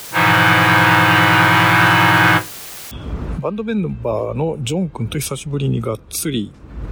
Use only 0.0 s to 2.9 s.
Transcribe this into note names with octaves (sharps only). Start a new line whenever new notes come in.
G#2 B2 E3 F3 D#4 E4